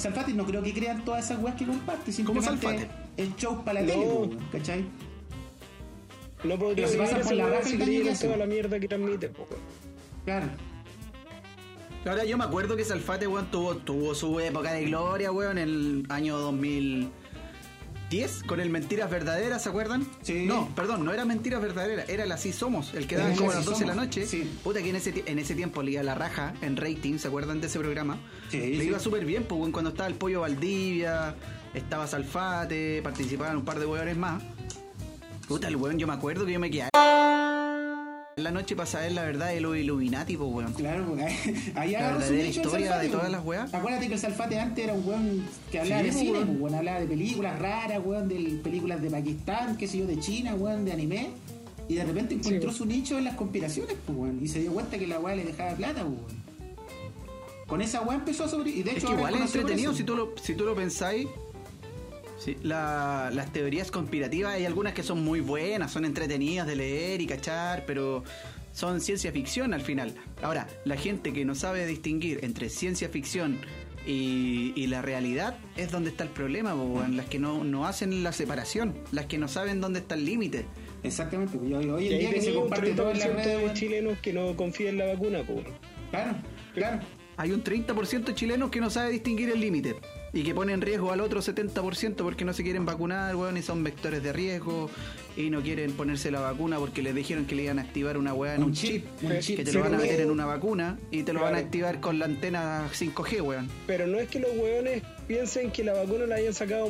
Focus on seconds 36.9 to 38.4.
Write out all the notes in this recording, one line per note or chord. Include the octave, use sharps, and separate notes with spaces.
D4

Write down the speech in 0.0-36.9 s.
Salfate no creo que crean todas esas weas que comparte, simplemente Salfate. es show para la No. tele, po, weón, ¿cachai? No podría Pero se pasan por la raja en toda la mierda que transmite, po, weón. Claro. Ahora yo me acuerdo que Salfate, weón, tuvo, tuvo su época de gloria, weón, en el año 2000. 10 con el Mentiras Verdaderas, ¿se acuerdan? Sí. No, perdón, no era Mentiras Verdaderas, era el Así Somos, el que daban como a las 12 de la noche. sí. Puta que en ese, en ese tiempo le iba la raja en rating, ¿se acuerdan de ese programa? Sí, le sí. iba súper bien, pues cuando estaba el Pollo Valdivia, estaba Salfate, participaban un par de hueones más. Puta, el weón, yo me acuerdo que yo me quedaba